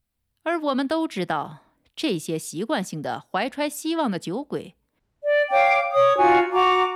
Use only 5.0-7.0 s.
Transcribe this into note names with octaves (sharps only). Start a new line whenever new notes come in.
D5
C#5 F5 G5 D6
C#5 D#6
D#4 F4 F#4 G#5
F#4 A#5 D6